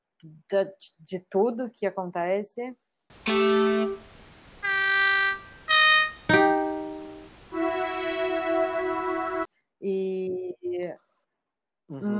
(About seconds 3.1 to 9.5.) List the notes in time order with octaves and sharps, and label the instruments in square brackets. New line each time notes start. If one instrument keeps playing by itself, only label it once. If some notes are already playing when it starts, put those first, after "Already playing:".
[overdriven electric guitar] A3 E5 [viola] G4
[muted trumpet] G4
D#5
[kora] D#4 G4
[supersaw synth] E4 F#4 E5